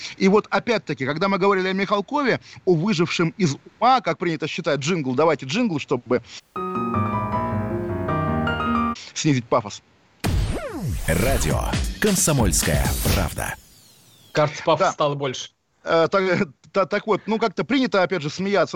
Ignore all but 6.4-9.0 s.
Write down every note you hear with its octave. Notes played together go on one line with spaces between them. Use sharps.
F#3 D#6
A#2 D#6
G#2 D6
D6
A#1 B5
A#1 B5
G#2
F3
F#2
D#3 D6
D#2
A#3 F6
D#6
A#3
D6